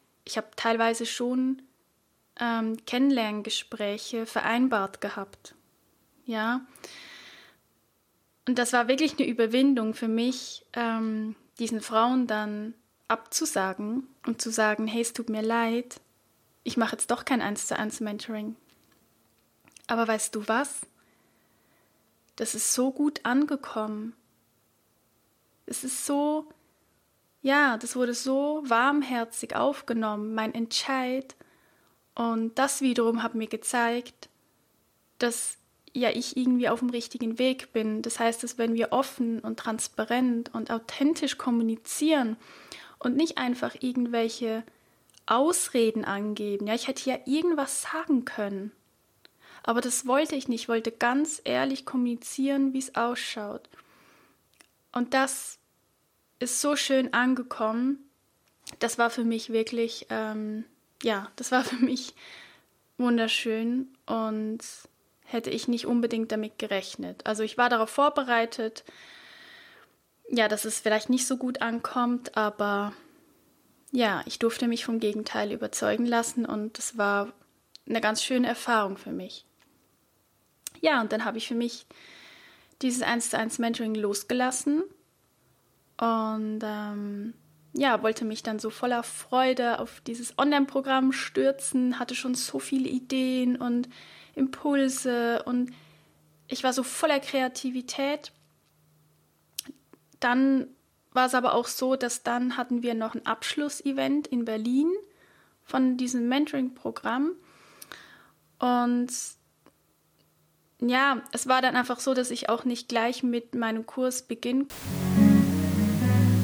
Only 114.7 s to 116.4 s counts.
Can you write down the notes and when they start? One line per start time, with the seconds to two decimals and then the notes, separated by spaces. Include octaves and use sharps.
114.86 F#2 C#3 F#3
115.15 G#3 C#4
115.43 F#2 D#3 G#3
115.72 G#3
116.01 G#2 F#3 B3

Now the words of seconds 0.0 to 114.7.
ich habe teilweise schon ähm, Kennenlerngespräche vereinbart gehabt. Ja. Und das war wirklich eine Überwindung für mich, ähm, diesen Frauen dann abzusagen und zu sagen, hey, es tut mir leid, ich mache jetzt doch kein 1 zu 1 Mentoring. Aber weißt du was? Das ist so gut angekommen. Es ist so, ja, das wurde so warmherzig aufgenommen, mein Entscheid. Und das wiederum hat mir gezeigt, dass ja ich irgendwie auf dem richtigen Weg bin. Das heißt, dass wenn wir offen und transparent und authentisch kommunizieren und nicht einfach irgendwelche Ausreden angeben. Ja, ich hätte ja irgendwas sagen können. Aber das wollte ich nicht. Ich wollte ganz ehrlich kommunizieren, wie es ausschaut. Und das ist so schön angekommen. Das war für mich wirklich, ähm, ja, das war für mich wunderschön und hätte ich nicht unbedingt damit gerechnet. Also ich war darauf vorbereitet, ja, dass es vielleicht nicht so gut ankommt, aber ja, ich durfte mich vom Gegenteil überzeugen lassen und es war eine ganz schöne Erfahrung für mich. Ja, und dann habe ich für mich dieses 1 zu 1 Mentoring losgelassen und ähm, ja, wollte mich dann so voller Freude auf dieses Online-Programm stürzen, hatte schon so viele Ideen und Impulse und ich war so voller Kreativität dann war es aber auch so, dass dann hatten wir noch ein Abschlussevent in Berlin von diesem Mentoring-Programm. Und ja, es war dann einfach so, dass ich auch nicht gleich mit meinem Kurs beginnen